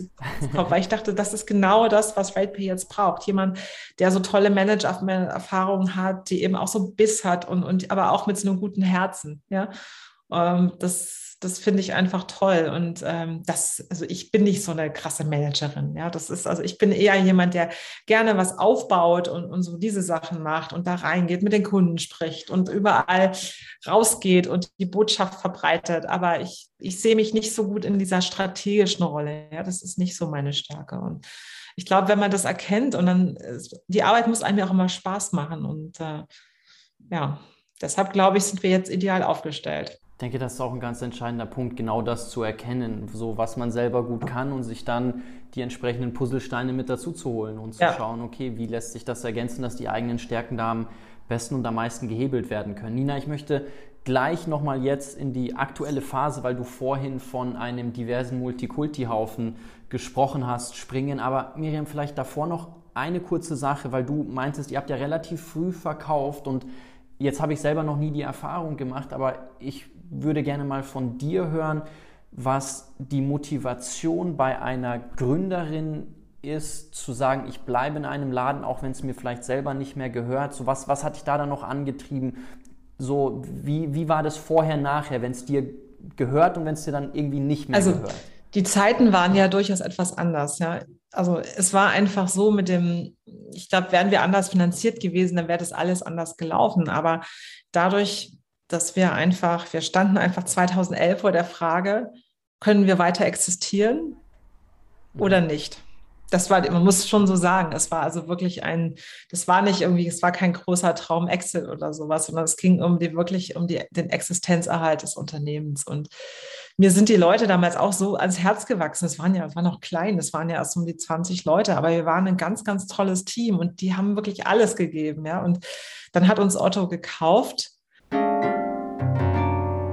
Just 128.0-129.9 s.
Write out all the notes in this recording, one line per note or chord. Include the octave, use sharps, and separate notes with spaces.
G#3 A3 C#4 D4 D#5 F5
G3 C4 F4 B6
G2 C3
F#2 A#3
A#3 D4 D5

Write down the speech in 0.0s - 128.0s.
sie kommt, weil ich dachte, das ist genau das, was RatePay jetzt braucht. Jemand, der so tolle Manager-Erfahrungen hat, die eben auch so Biss hat und, und aber auch mit so einem guten Herzen. Ja, ähm, das das finde ich einfach toll. Und ähm, das, also ich bin nicht so eine krasse Managerin. Ja, das ist, also ich bin eher jemand, der gerne was aufbaut und, und so diese Sachen macht und da reingeht, mit den Kunden spricht und überall rausgeht und die Botschaft verbreitet. Aber ich, ich sehe mich nicht so gut in dieser strategischen Rolle. Ja, das ist nicht so meine Stärke. Und ich glaube, wenn man das erkennt und dann, die Arbeit muss einem ja auch immer Spaß machen. Und äh, ja, deshalb glaube ich, sind wir jetzt ideal aufgestellt. Ich denke, das ist auch ein ganz entscheidender Punkt, genau das zu erkennen, so was man selber gut kann und sich dann die entsprechenden Puzzlesteine mit dazu zu holen und zu ja. schauen, okay, wie lässt sich das ergänzen, dass die eigenen Stärken da am besten und am meisten gehebelt werden können. Nina, ich möchte gleich nochmal jetzt in die aktuelle Phase, weil du vorhin von einem diversen Multikulti-Haufen gesprochen hast, springen. Aber Miriam, vielleicht davor noch eine kurze Sache, weil du meintest, ihr habt ja relativ früh verkauft und jetzt habe ich selber noch nie die Erfahrung gemacht, aber ich würde gerne mal von dir hören, was die Motivation bei einer Gründerin ist, zu sagen, ich bleibe in einem Laden, auch wenn es mir vielleicht selber nicht mehr gehört. So was, was hat dich da dann noch angetrieben? So, wie, wie war das vorher, nachher, wenn es dir gehört und wenn es dir dann irgendwie nicht mehr also, gehört? Die Zeiten waren ja durchaus etwas anders, ja. Also es war einfach so mit dem, ich glaube, wären wir anders finanziert gewesen, dann wäre das alles anders gelaufen. Aber dadurch, dass wir einfach, wir standen einfach 2011 vor der Frage, können wir weiter existieren oder nicht? Das war, man muss schon so sagen, es war also wirklich ein, das war nicht irgendwie, es war kein großer Traum Excel oder sowas, sondern es ging um die wirklich um die, den Existenzerhalt des Unternehmens. Und mir sind die Leute damals auch so ans Herz gewachsen. Es waren ja, es war noch klein, es waren ja erst um die 20 Leute, aber wir waren ein ganz, ganz tolles Team und die haben wirklich alles gegeben, ja. Und dann hat uns Otto gekauft